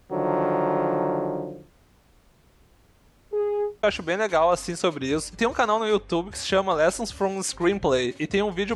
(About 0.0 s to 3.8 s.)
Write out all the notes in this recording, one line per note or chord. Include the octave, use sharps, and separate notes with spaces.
D3 D#3 F3 F#3
G#4